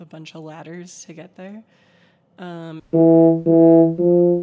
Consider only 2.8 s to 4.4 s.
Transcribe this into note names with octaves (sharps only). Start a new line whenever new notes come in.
E3
E3
F3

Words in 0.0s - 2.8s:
a bunch of ladders to get there. Um,